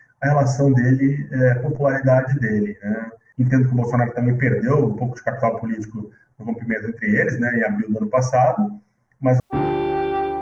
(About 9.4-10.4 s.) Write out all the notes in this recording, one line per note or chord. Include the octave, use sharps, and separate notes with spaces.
D2 D3 F3 G4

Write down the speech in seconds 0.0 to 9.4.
a relação dele, é, a popularidade dele, né? Entendo que o Bolsonaro também perdeu um pouco de capital político no rompimento entre eles, né? Em abril do ano passado, mas